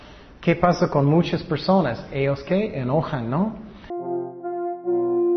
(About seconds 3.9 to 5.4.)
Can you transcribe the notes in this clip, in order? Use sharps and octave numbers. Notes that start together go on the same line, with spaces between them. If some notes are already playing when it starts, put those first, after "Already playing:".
Already playing: F4
C3 F3
F4
B2 F#3 F4